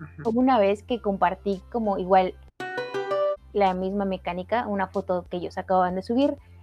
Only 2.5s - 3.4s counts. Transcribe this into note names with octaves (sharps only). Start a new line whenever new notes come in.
F#4
B4
G4
D5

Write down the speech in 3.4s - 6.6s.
la misma mecánica, una foto que ellos acababan de subir,